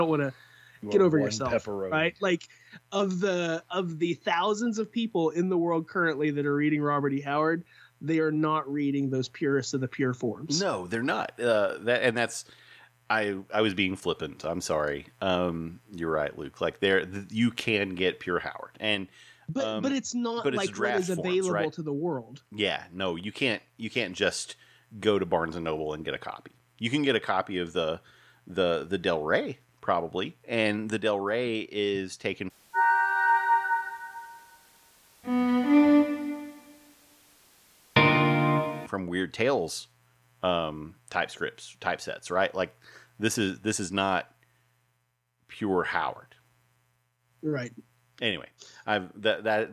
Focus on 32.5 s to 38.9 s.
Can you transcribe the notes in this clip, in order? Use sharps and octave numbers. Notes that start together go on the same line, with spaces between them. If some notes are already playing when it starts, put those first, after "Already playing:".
G4 A#5 F#6
B3
D4
D3 A#3 D#4 F4 G4 A#4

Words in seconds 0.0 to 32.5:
don't want to get over yourself pepperoni. right like of the of the thousands of people in the world currently that are reading robert e howard they are not reading those purest of the pure forms No, they're not. Uh, that and that's I I was being flippant. I'm sorry. Um, you're right, Luke. Like there, th- you can get pure Howard, and but um, but it's not but it's like what draft is forms, available right? to the world yeah, no, you can't. You can't just go to Barnes and Noble and get a copy. You can get a copy of the the the Del Rey probably, and the Del Rey is taken